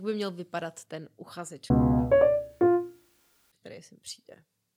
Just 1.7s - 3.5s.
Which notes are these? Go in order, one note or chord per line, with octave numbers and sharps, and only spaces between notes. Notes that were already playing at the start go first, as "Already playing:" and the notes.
Already playing: C#2 B2 G#3 B3
C#5
D5
F4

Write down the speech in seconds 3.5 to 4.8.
který sem přijde?